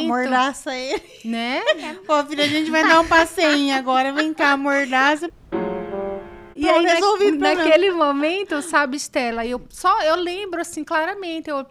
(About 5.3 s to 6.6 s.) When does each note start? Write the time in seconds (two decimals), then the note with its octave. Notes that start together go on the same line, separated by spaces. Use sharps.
5.52 A2 F3 F#3 G#3
5.90 G3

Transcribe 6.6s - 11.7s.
E aí, resolvi na, naquele momento, sabe, Estela, eu só eu lembro assim claramente, eu